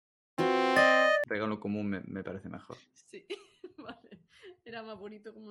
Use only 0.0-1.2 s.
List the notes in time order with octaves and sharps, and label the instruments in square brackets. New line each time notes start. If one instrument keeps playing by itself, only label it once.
[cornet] C4 [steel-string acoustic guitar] F4 F#4 B4
[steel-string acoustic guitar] D5 [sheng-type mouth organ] D#5 [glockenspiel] A6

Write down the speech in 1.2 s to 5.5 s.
regalo común me, parece mejor. Sí, vale. Era más bonito como